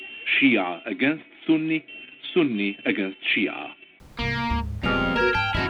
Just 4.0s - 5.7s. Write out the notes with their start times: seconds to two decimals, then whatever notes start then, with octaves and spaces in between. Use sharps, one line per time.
4.19 C2 G#2 A#3
4.50 D2 G#2
4.84 E1 F2 A#2 G3 G#3 B3 F6 F7
5.16 G#1 A3 B3 F#4 A#4 F6 G#6 E7
5.35 G#2 G5 A5
5.55 G#2 B2 D#3 C#4 E4 F#4